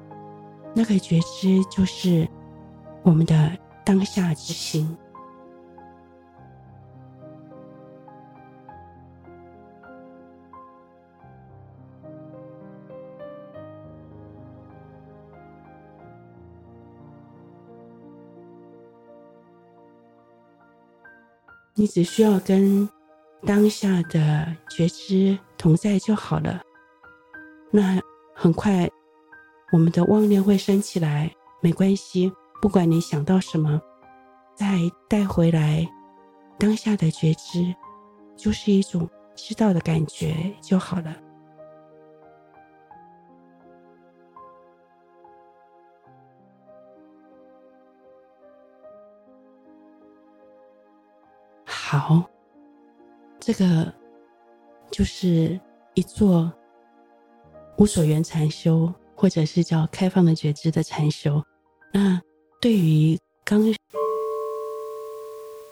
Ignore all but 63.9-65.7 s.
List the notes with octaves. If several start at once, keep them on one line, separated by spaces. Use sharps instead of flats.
A4 D5 C6 C#6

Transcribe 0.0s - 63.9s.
那个觉知就是我们的当下之心。你只需要跟当下的觉知同在就好了。那很快，我们的妄念会升起来，没关系，不管你想到什么，再带回来当下的觉知，就是一种知道的感觉就好了。好，这个就是一座无所缘禅修，或者是叫开放的觉知的禅修。那对于刚